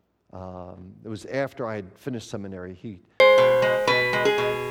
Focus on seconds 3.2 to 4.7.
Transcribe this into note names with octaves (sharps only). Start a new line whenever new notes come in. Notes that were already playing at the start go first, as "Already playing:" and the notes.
Already playing: G#3 C5
B2
G#3
B2 B4
G#3
G#4
B2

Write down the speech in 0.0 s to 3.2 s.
um, it was after I had finished seminary, he